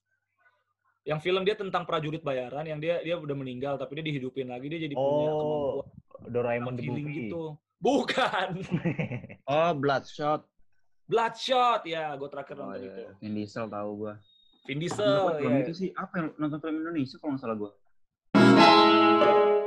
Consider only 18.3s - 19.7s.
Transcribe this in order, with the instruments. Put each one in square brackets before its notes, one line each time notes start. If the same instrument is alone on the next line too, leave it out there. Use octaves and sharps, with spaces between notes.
[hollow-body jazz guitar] B2 G#3 C#4 [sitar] A#3 E4
[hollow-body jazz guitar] A2 G#5 A5 [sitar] G#3 E5
[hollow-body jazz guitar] G#4 D5